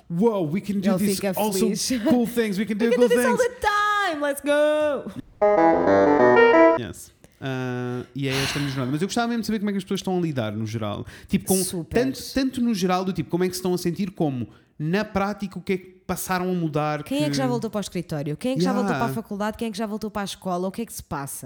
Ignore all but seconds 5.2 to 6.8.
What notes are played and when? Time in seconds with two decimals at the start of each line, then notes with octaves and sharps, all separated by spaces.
5.41 G#3
5.57 E3
5.73 F2
5.86 G2
6.07 D3
6.19 B2
6.36 A#4
6.53 E4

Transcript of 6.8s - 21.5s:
Yes. Ah, e é esta a minha jornada. Mas eu gostava mesmo de saber como é que as pessoas estão a lidar no geral. Tipo, com, Super. tanto, tanto no geral do tipo, como é que se estão a sentir, como na prática o que é que passaram a mudar. Quem é que já voltou para o escritório? Quem é que Yeah. já voltou para a faculdade? Quem é que já voltou para a escola? O que é que se passa?